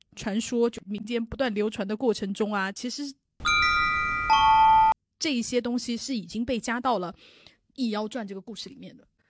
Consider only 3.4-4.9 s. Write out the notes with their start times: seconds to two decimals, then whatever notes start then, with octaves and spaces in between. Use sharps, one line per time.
3.45 D#6 F6 D7
3.62 B6
4.30 A5 C#6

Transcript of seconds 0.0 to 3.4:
传说就民间不断流传的过程中啊，其实